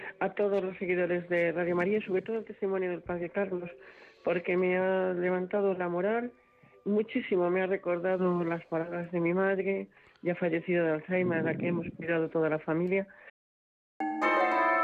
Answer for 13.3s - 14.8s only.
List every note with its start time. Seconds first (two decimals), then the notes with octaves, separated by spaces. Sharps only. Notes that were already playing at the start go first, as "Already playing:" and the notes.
14.00 D#4 G5
14.22 E4 F4 A4 C5 D#5 G#5
14.37 C#5 F#5
14.51 E4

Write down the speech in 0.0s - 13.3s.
a todos los seguidores de Radio María y sobre todo el testimonio del Padre Carlos porque me ha levantado la moral muchísimo. Me ha recordado las palabras de mi madre, ya fallecida de Alzheimer, a la que hemos cuidado toda la familia,